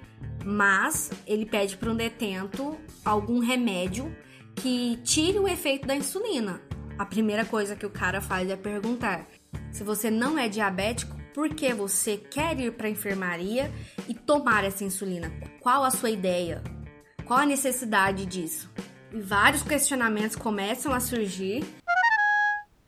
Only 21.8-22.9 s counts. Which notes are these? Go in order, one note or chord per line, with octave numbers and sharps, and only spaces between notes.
F5
F#5
A#5
A5
G#5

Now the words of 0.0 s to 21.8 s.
mas ele pede para um detento algum remédio que tire o efeito da insulina. A primeira coisa que o cara faz é perguntar: se você não é diabético, por que você quer ir para a enfermaria e tomar essa insulina? Qual a sua ideia? Qual a necessidade disso? E vários questionamentos começam a surgir